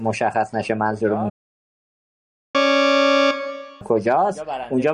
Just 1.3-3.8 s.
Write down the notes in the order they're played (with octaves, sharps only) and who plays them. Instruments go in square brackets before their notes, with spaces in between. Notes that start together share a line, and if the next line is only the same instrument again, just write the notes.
[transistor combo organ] C#4 C#5 D5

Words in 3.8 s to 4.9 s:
کجاست اونجا